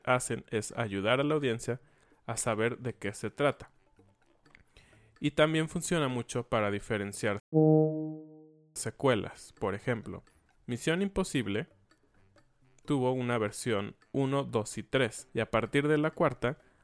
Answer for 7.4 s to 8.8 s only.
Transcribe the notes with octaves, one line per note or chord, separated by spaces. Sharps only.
D#3